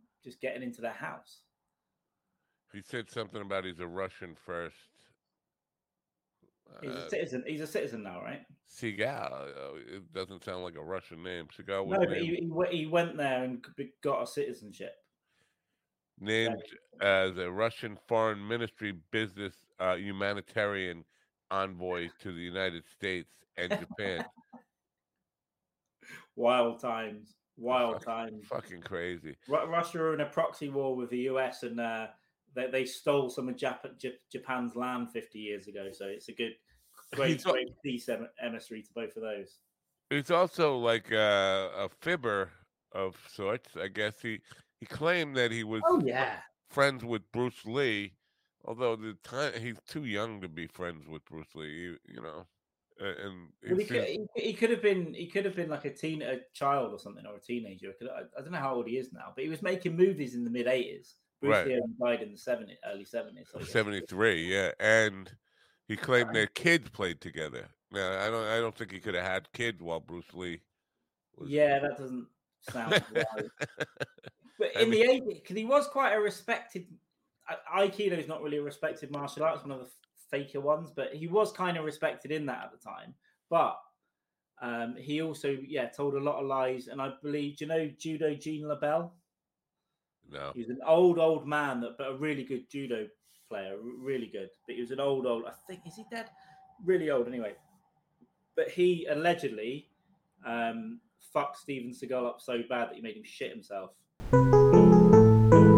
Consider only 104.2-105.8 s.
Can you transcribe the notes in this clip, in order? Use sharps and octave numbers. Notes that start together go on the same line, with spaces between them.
C3 B4
G#4
F3 G#3 A4
G#4
A2 A4
E3 G#3 B4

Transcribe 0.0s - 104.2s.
just getting into their house. He said something about he's a Russian first. He's Uh, a citizen. He's a citizen now, right? Seagal. uh, It doesn't sound like a Russian name. Seagal No, but he, he, he went there and got a citizenship. named as a Russian foreign ministry business uh, humanitarian envoy to the United States and Japan. Wild times. Wild Fuck- times. Fucking crazy. Russia are in a proxy war with the US, and uh, they, they stole some of Jap- J- Japan's land 50 years ago. So it's a good, great, great em- emissary to both of those. He's also like uh, a fibber of sorts. I guess he he claimed that he was Oh yeah, friends with Bruce Lee, although the time he's too young to be friends with Bruce Lee. You, know, and he well, he, could, he, he could have been he could have been like a teen a child or something or a teenager. Could- I, I don't know how old he is now, but he was making movies in the mid 80s. Bruce Right. Lee died in the 70s, early 70s. so I guess- 73 yeah and he claimed their kids played together now i don't i don't think he could have had kids while bruce lee was Yeah, that doesn't sound right. But I in the 80s, because he was quite a respected, Aikido is not really a respected martial arts, one of the faker ones, but he was kind of respected in that at the time. But um, he also, yeah, told a lot of lies. And I believe, do you know Judo Gene LeBell? No He was an old, old man, that, but a really good judo player, really good. But he was an old, old, I think, is he dead? Really old anyway. But he allegedly um, fucked Steven Seagal up so bad that he made him shit himself.